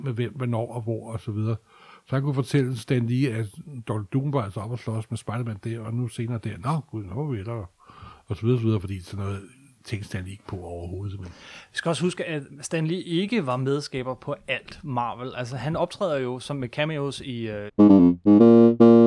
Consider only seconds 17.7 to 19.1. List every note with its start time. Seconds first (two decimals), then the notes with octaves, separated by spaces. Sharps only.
17.79 G#2
17.89 G2
17.99 F2
18.26 G#2
18.40 A#2
18.80 A#2